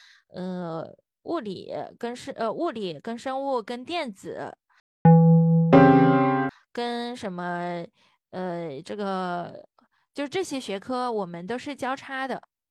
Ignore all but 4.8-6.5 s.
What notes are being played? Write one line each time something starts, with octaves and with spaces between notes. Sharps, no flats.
E3
C#3 C4 G4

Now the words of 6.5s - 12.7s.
跟什么呃这个，就这些学科，我们都是交叉的，